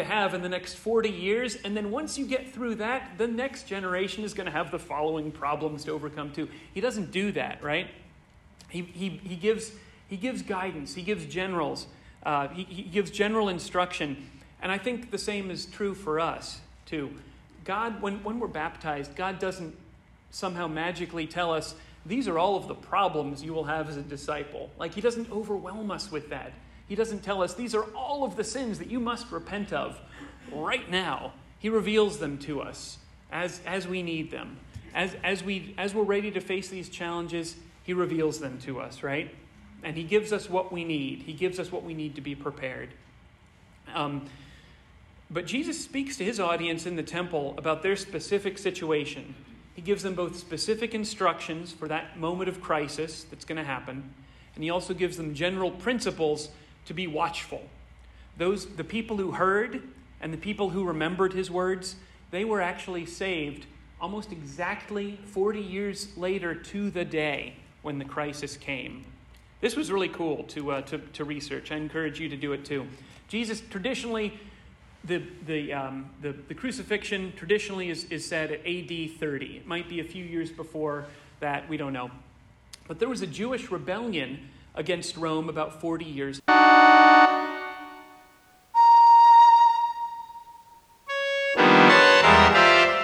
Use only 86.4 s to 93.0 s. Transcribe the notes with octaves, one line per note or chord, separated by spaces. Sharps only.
D4 D#4 F#4 F#5
A#5
C#5
D#3 F3 G3 A#3 B3 D4
B4 C#5 F#5 A5 C6
E2 G3 G#3 A#4 E5 C6
F4 G4 C5 D5 E5 F5